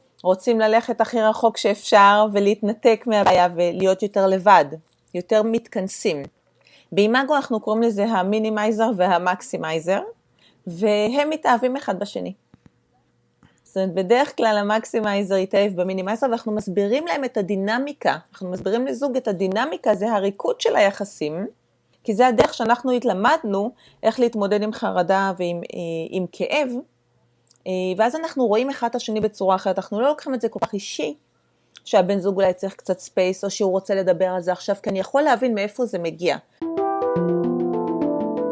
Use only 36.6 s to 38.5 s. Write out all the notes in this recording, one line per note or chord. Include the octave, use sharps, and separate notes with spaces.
E4
G4
B4
F3
F4
B3
F4
A4
E4
D4
A3
B4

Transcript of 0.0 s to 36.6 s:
רוצים ללכת הכי רחוק שאפשר ולהתנתק מהבעיה ולהיות יותר לבד, יותר מתכנסים. באימאגו אנחנו קוראים לזה ה minimizer וה maximizer, והם מתאהבים אחד בשני. זאת אומרת, בדרך כלל ה maximizer יתאהב ב minimizer, ואנחנו מסבירים להם את הדינמיקה, אנחנו מסבירים לזוג את הדינמיקה, זה הריקוד של היחסים, כי זה הדרך שאנחנו התלמדנו איך להתמודד עם חרדה ועם אה, עם כאב, אה, ואז אנחנו רואים אחד את השני בצורה אחרת, אנחנו לא לוקחים את זה כל כך אישי, שהבן זוג אולי צריך קצת space, או שהוא רוצה לדבר על זה עכשיו, כי אני יכול להבין מאיפה זה מגיע.